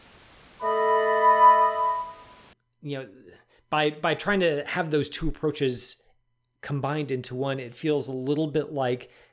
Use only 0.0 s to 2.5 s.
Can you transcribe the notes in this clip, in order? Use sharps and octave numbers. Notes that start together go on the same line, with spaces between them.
A3 A4 D#5 B5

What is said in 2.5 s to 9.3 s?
you know by by trying to have those two approaches combined into one, it feels a little bit like